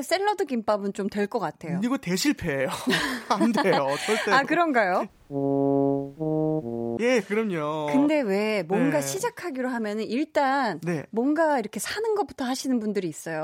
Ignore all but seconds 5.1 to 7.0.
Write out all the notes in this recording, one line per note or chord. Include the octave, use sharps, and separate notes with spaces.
C#3
D#3
A#2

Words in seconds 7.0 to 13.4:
예, 그럼요. 근데 왜 뭔가 네. 시작하기로 하면은 일단 네. 뭔가 이렇게 사는 것부터 하시는 분들이 있어요.